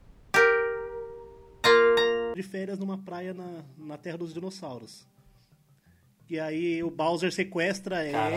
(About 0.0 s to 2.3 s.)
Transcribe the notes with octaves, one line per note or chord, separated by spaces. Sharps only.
G4 A#4
A#3 F4 A#5
A#5